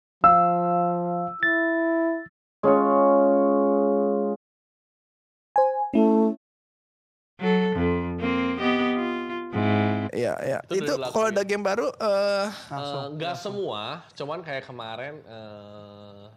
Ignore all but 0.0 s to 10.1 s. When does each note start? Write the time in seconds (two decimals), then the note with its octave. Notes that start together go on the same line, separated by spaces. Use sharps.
0.24 F3 F5 E6
1.43 E4 A6
2.63 G#3 C#4 F4 C#5
5.56 C5 G#5
5.94 A3 C#4 E4
7.40 F#3 A4
7.76 F2
8.20 A#3 C4
8.58 B3 G4 D#5
8.96 F4
9.53 G#2 C4 E4